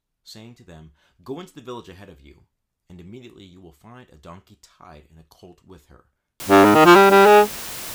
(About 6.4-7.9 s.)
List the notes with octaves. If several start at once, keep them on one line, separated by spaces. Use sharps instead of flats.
G2
G#2
D#3
F3
G3
G3
G#3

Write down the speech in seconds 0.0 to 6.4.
saying to them, Go into the village ahead of you, and immediately you will find a donkey tied and a colt with her.